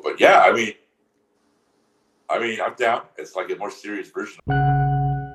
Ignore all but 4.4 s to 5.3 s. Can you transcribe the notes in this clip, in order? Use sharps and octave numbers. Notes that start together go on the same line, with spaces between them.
A#1 C#3 F#5 F#6